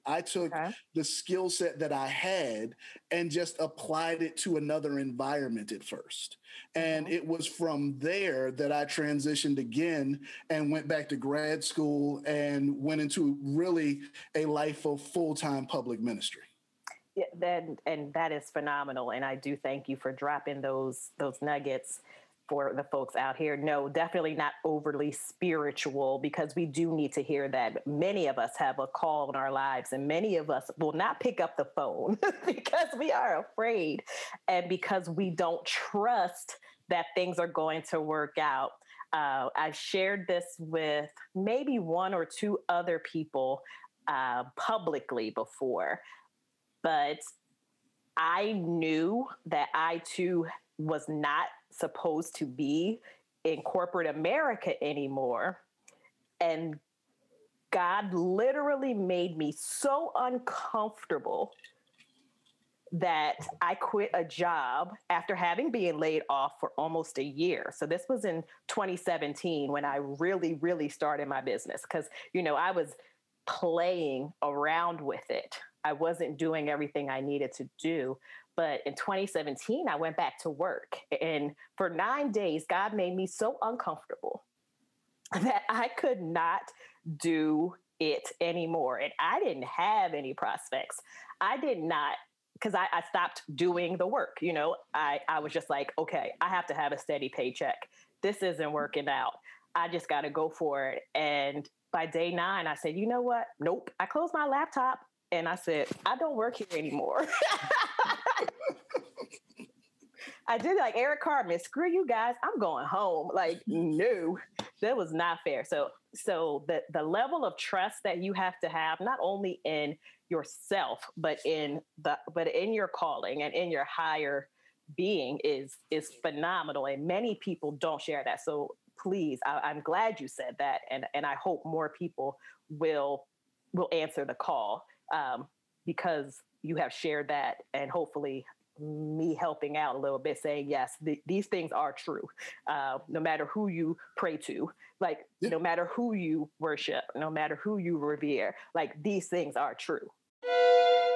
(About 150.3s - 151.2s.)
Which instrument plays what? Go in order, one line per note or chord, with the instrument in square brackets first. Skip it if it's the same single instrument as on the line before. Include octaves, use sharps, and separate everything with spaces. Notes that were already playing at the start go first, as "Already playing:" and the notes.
[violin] B4 F5